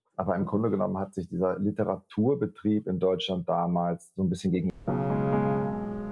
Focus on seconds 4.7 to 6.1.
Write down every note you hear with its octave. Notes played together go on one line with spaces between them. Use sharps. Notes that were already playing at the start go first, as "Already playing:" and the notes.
B1 C#3
G#3
G#3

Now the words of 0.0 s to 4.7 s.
Aber im Grunde genommen hat sich dieser Literaturbetrieb in Deutschland damals so ein bisschen gegen